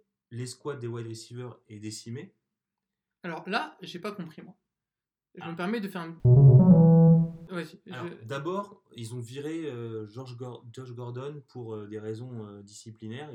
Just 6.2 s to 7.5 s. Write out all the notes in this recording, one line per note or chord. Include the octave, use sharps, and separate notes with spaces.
B2
C#3
B2
F#3
E3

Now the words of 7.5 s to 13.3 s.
je- D'abord, ils ont viré euh, George Gor- Gordon pour euh, des raisons euh, disciplinaires.